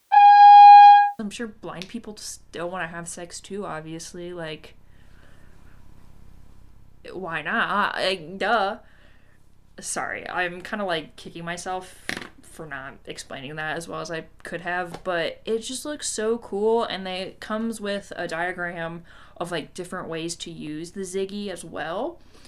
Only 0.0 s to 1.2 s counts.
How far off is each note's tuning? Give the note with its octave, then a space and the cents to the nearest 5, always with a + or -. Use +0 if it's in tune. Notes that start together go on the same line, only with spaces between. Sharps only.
G#5 -25